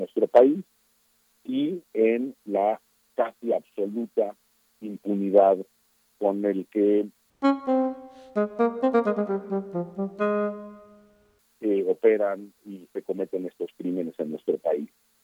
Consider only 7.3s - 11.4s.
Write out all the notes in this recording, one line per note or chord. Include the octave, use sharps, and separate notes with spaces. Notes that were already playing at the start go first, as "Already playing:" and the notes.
C#4
C4
G#3
A#3
C4
A#3
G#3
G#3
G3
G3
F3
G3
G#3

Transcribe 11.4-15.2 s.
eh, operan y se cometen estos crímenes en nuestro país.